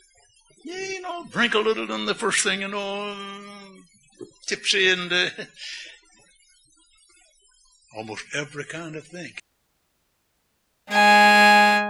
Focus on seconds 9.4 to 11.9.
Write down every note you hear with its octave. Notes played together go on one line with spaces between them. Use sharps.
G#3 G#5